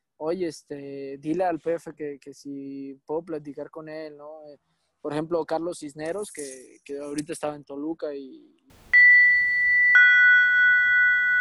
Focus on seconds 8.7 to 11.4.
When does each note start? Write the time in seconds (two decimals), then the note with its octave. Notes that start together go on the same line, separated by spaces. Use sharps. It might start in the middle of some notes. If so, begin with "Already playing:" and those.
8.94 B6
9.95 F#6